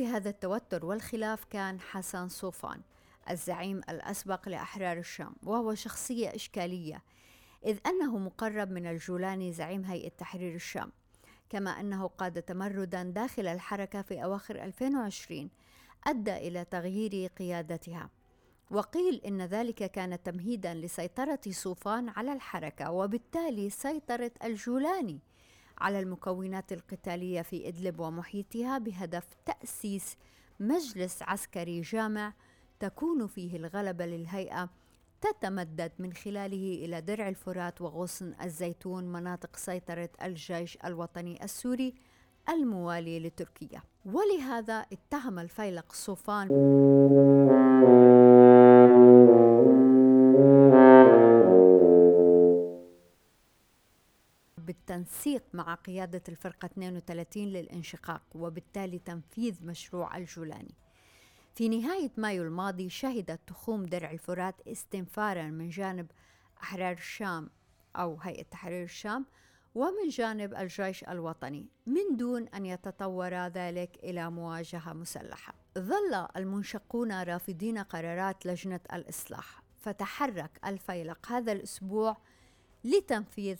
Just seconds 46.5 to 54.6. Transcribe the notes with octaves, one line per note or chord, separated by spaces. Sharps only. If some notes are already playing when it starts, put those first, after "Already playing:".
Already playing: C#3
C#3
C3
B2
B2
A#2
C3
C#3
C3
A#2
F#2
F2
F2